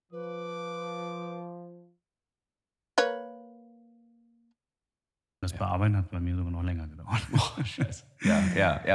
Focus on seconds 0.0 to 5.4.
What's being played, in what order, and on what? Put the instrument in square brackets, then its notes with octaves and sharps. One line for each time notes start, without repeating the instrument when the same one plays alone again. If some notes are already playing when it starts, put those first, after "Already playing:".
[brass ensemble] F3 [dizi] B4 [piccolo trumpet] D6
[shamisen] A#3 B4 C#5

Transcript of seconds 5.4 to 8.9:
das ja. Bearbeiten hat bei mir sogar noch länger gedauert. Oh, scheiße. Ja, ja, ja,